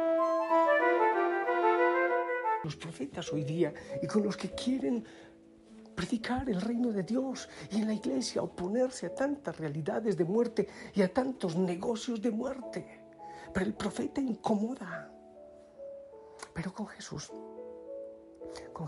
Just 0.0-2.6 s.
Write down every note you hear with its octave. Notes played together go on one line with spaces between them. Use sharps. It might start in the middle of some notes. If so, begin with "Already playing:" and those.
Already playing: E4
C6
A5
E4 B5
D5
F4 B4
A4
F4 G4
G4
F4 B4
A4
B4
C5
B4
B4
A4